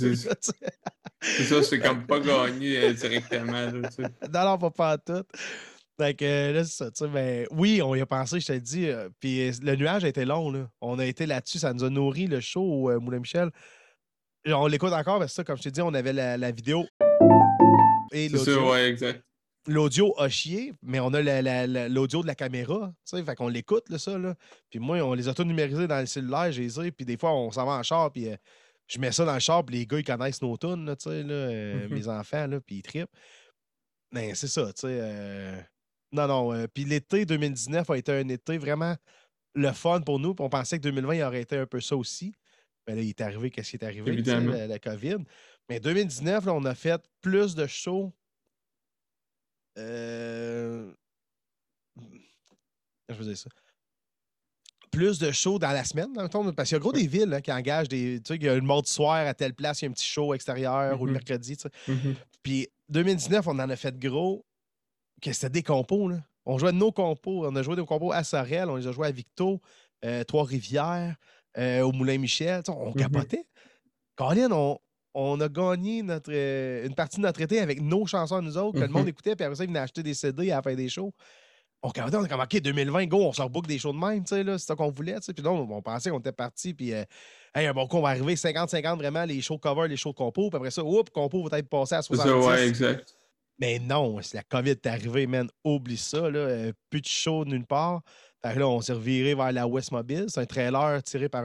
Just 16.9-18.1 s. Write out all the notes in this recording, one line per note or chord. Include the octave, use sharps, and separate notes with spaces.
D5
A2 F3 C#4 E5
A5
G5
A2 F3 C#4 A5
A#5
A5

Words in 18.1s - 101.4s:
et l'audio. Ouais, exact l'audio a chié, mais on a l'audio de la caméra. Fait qu'on l'écoute, ça. Là. Puis moi, on les a tous numérisés dans le cellulaire, j'ai dit. Puis des fois, on s'en va en char, puis euh, je mets ça dans le char, puis les gars, ils connaissent nos tunes, là, là, euh, mm-hmm. mes enfants, là, puis ils trippent. Mais c'est ça, tu sais. Euh, non, non. puis l'été 2019 a été un été vraiment le fun pour nous. on pensait que 2020, il aurait été un peu ça aussi. Mais là, il est arrivé, qu'est-ce qui est arrivé? La, la, COVID. Mais 2019, là, on a fait plus de shows euh, je veux dire ça? Plus de shows dans la semaine, dans le parce qu'il y a gros des villes hein, qui engagent des. Tu sais, il y a le mardi soir à telle place, il y a un petit show extérieur ou le mhm. mercredi. Tu sais. Mhm. Puis 2019, on en a fait gros, que c'était des compos. Là. On jouait de nos compos. On a joué des compos à Sorel, on les a joués à Victo, euh, Trois-Rivières, euh, au Moulin-Michel. on mhm. capotait. Caroline, on, on a gagné notre, euh, une partie de notre été avec nos chansons nous autres, que le monde mhm. écoutait, puis après ça, ils venaient acheter des CD à la fin des shows. On on a comme, OK, 2020, go, on sort beaucoup des shows de même, tu sais, là, c'est ça qu'on voulait, tu sais. Puis non, on pensait qu'on était parti, puis, euh, hey, un bon coup, on va arriver 50-50 vraiment, les shows cover, les shows compo, puis après ça, oups, compo va être passé à 70. Ça, ouais, exact. Mais non, si la COVID est arrivée, man, oublie ça, là, euh, plus de show nulle part. Fait que là, on s'est reviré vers la West Mobile, c'est un trailer tiré par